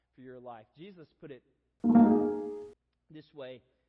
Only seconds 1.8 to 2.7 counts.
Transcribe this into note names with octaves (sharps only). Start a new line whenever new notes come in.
A#3
A3
A#3
D#4
G#4